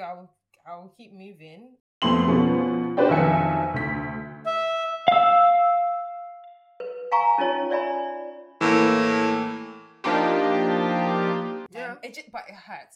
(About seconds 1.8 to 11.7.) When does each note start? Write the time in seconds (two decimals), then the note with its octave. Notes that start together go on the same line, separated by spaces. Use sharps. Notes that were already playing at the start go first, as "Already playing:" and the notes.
2.02 F2 A3 B3 C6 F#7
2.28 B2 F3 B3 C#4
2.97 D4 F#4 B4 C5 D5 G5
3.09 B1 F2 D#3 E5 G#5 C#7
3.74 D2 B6
4.46 E5
5.08 F5 E6
6.80 B4
7.12 F5 G#5 A#5 C#6
7.38 C#4 D#4 F4 C#5 A5
7.70 C#5 D5 E5 G#5 B5
8.61 A2 E3 A#3
10.04 F3 A#3 D4 D#4 F4 G4